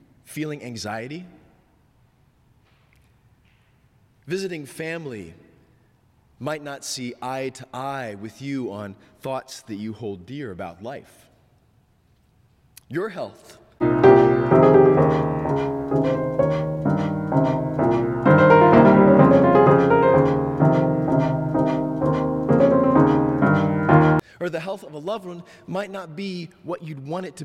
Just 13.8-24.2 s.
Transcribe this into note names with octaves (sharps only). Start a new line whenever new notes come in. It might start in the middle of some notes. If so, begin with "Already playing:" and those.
Already playing: C2 A#2 D#4
C2 A#2 G4
F2 C3 D#3 G4
G#4
G4
G4
D#2 C#3
C#2 C#3
C#2 C3 D#3 G#4
C5
C5
D#2 D#3 C#5
G2 D#3
C#2 C3 D#3
C2 A#2
G2 D#3 C5
C5
A#4
F4
C2 C3 D#3 A#3
G3
G3
C#4
F2 C#3 C4
C#4
F4
G#4
F2 C#3 G#4
A#4
C5
D#2 C#3
F2 C3 D#3
C#2 C3 D#3
C2 C3 D#3 D#4
D#2 D#3 C4
F2 C#3 A#3
C#4
C4
C4
D#2 C#3 D#4
G2 D#3
D#2 D#3 F4